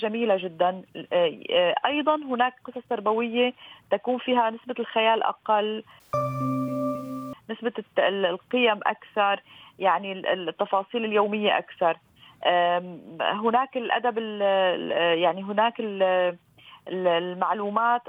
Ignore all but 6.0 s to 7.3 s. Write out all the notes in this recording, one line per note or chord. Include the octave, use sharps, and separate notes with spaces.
C3 D5 D6
C4
C4
C4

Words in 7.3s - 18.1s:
نسبة القيم أكثر يعني التفاصيل اليومية أكثر. هناك الأدب يعني هناك المعلومات